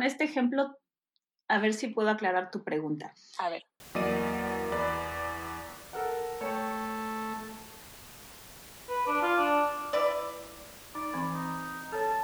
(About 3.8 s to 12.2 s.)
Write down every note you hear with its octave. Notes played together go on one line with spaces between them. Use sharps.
E2 F#3 A#3 D5 D#5 D#7
E2 B4 D5 D6
A4 A#4 F#5
A3 C#5 G5
B4
D4
F4
D4
E4 B4 D5
D#4 D5
E3 C4 B5
D#4
A4 C#5 A5